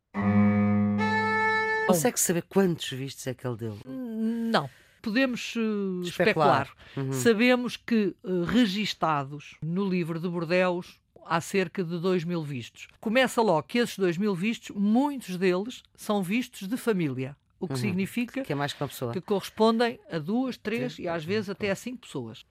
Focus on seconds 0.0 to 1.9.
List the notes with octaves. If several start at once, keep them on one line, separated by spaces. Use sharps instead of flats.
G#2
A4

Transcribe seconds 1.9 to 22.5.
Consegue um... saber quantos vistos é que ele deu? Não. Podemos uh, especular. especular. Uhum. Sabemos que uh, registados no livro de Bordeus há cerca de 2 mil vistos. Começa logo que esses 2 mil vistos, muitos deles são vistos de família o que uhum. significa que, é mais que, uma pessoa. que correspondem a duas, três Sim. e às vezes até a cinco pessoas.